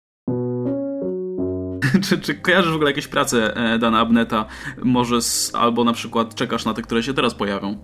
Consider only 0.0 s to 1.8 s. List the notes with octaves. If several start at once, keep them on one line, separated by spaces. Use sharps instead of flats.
B2
C#4
F#3
F#2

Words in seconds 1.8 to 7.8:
czy, czy kojarzysz w ogóle jakieś prace e, Dana Abneta? Może z, albo na przykład czekasz na te, które się teraz pojawią?